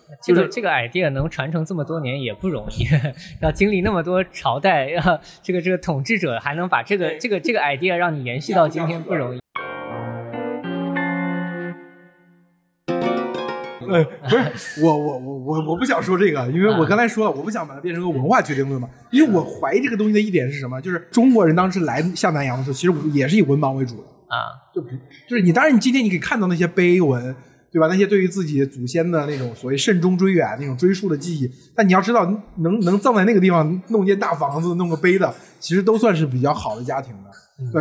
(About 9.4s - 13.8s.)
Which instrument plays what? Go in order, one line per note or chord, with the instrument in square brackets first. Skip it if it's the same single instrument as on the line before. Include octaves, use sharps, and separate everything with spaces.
[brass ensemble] F#1 D2 [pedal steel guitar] A#4 C5 C#6
[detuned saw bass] A#2
[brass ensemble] A#3 B3 [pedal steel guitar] D4
[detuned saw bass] F3 [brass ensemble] C#4 [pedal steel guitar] G4
[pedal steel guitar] F#4 C5 A5
[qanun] F3 C4
A#3 F#4 D5
B4
C5 G#5
A#4
C#6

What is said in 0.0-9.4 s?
这个这个 idea 能传承这么多年也不容易，要经历那么多朝代， 要这个这个统治者还能把这个这个这个 idea 让你延续到今天不容易。